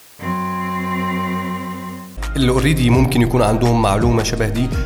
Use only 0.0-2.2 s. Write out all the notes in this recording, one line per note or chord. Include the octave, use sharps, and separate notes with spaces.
F#2 C4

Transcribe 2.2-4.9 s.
اللي اوريدي ممكن يكون عندهم معلومة شبه دي